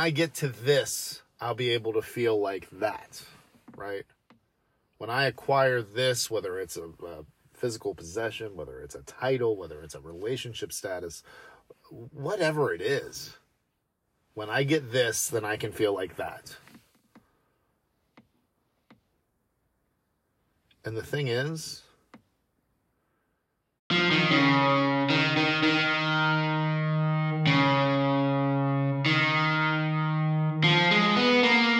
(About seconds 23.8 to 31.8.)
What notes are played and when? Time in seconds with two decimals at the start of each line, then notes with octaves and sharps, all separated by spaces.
23.91 F3
24.11 D#3
24.31 C#3
25.10 D#3
25.37 D#3
25.63 D#3
27.47 C#3
29.06 D#3
30.64 F3
30.91 G#3
31.16 B3
31.43 A#3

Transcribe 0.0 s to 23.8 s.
I get to this, I'll be able to feel like that, right? When I acquire this, whether it's a, a physical possession, whether it's a title, whether it's a relationship status, whatever it is, when I get this, then I can feel like that. And the thing is,